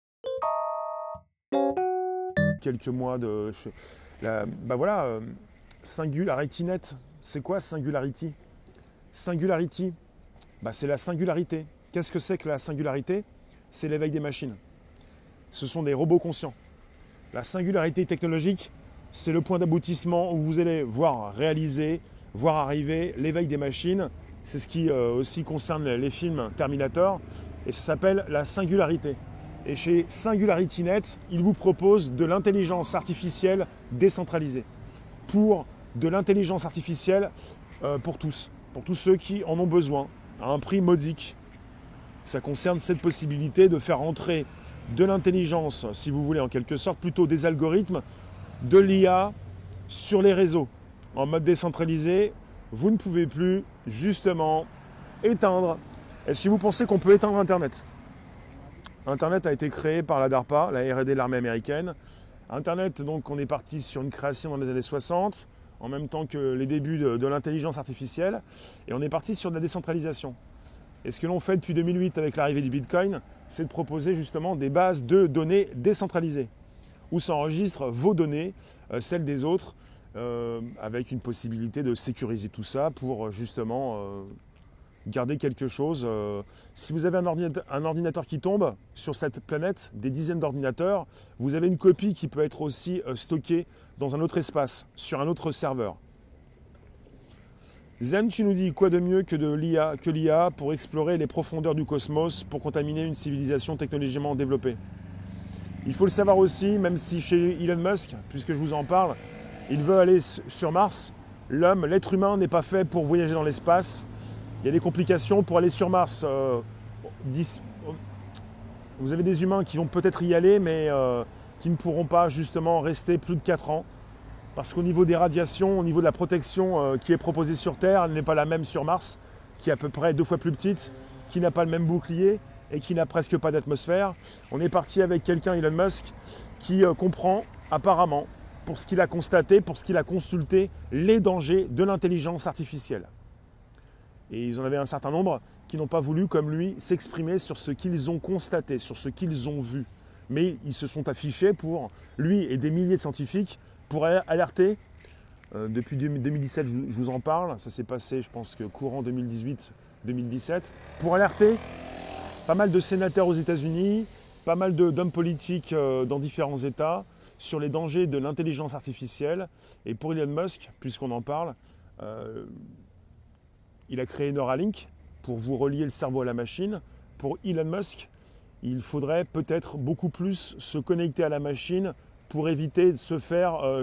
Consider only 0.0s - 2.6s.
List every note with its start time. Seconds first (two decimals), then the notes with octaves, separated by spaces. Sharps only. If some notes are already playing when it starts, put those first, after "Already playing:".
0.24 A#4 C5
0.42 D#5 E5 A5 A#5 C#6 D#6
1.52 C#4 G4 C5 C#5 F5 G#5
1.77 F#4 F#5
2.37 F#2 D#3 G3 D5 A6